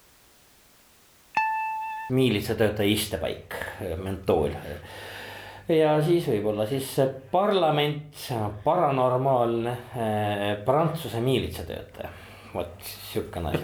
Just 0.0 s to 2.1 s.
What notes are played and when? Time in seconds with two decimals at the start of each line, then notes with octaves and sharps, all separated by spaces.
1.37 A5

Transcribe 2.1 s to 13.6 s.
miilitsatöötaja istepaik, mentool. ja siis võib-olla siis parlament, paranormaalne eh, Prantsuse miilitsatöötaja. vot sihukene asi,